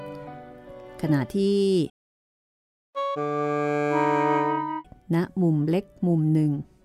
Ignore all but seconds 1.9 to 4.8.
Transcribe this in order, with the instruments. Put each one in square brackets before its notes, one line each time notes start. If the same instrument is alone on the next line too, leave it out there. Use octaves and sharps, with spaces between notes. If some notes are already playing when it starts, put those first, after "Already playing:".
[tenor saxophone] C#5
[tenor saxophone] D3 [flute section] D6
[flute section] D#4 B5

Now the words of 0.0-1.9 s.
ขณะที่